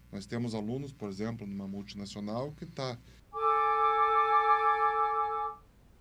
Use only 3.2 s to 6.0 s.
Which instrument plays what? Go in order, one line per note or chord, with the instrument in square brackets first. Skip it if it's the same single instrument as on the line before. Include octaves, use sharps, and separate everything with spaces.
[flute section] A4 G#5 D6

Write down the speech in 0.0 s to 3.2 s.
Nós temos alunos, por exemplo, numa multinacional que tá,